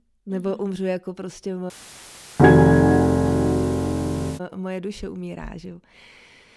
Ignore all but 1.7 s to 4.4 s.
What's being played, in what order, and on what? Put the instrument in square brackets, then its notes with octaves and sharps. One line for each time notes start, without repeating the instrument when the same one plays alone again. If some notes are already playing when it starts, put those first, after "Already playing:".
[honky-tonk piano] F1 D#3 F#4 G#5 G#6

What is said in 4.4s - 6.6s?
moje duše umírá, že jo.